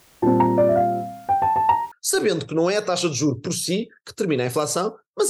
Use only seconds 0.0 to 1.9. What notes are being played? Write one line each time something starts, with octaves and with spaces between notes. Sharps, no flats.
A#2 G3 C4 A5
A#5
D5
E5
F5
G5
A5
A5
A#5